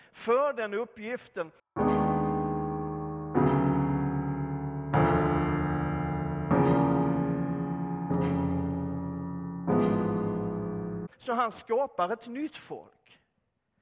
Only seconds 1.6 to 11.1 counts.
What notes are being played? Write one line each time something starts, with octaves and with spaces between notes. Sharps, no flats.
D#2 D#3 G#3 B3 D4
D2 C#3 F#3 B3
E1 D2 D3 F3
E2 C#3 F3 A#3
F1 F2 C#3
A1 G#2 F3 G#3 B3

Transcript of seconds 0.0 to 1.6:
för den uppgiften,